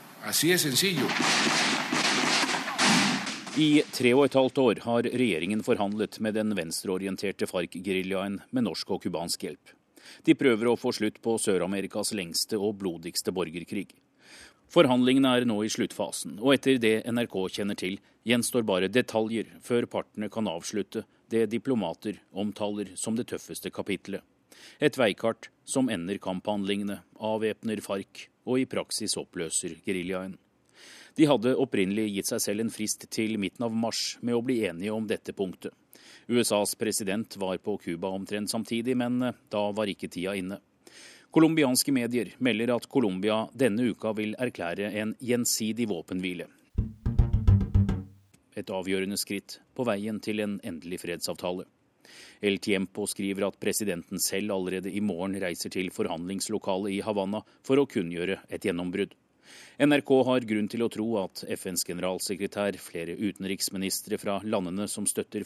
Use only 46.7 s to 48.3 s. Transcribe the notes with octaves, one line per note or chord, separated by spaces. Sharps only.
A2
A#2
A#2
A2
G2
F#2
G2
F#2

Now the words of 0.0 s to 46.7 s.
Así es sencillo. I tre og et halvt år har regjeringen forhandlet med den venstreorienterte FARC-geriljaen med norsk og cubansk hjelp. De prøver å få slutt på Sør-Amerikas lengste og blodigste borgerkrig. Forhandlingene er nå i sluttfasen, og etter det NRK kjenner til, gjenstår bare detaljer før partene kan avslutte det diplomater omtaler som det tøffeste kapitlet. Et veikart som ender kamphandlingene, avvæpner FARC og i praksis oppløser geriljaen. De hadde opprinnelig gitt seg selv en frist til midten av mars med å bli enige om dette punktet. USAs president var på Cuba omtrent samtidig, men da var ikke tida inne. Colombianske medier melder at Colombia denne uka vil erklære en gjensidig våpenhvile.